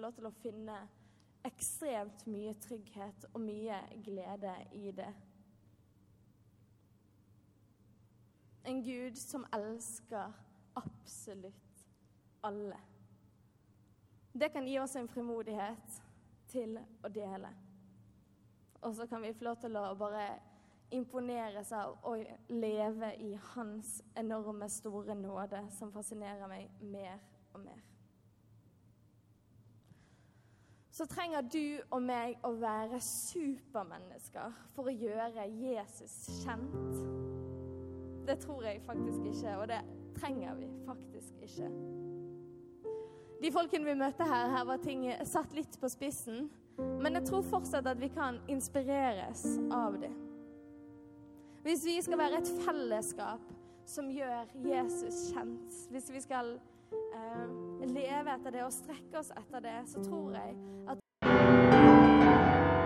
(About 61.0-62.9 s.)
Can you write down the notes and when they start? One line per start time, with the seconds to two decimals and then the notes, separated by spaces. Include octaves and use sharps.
61.22 F#1 E2 B2 G3
61.71 D2 D3 A3 D4 G5
61.88 B5
62.04 G5
62.21 F#1 F#2 E3 F#5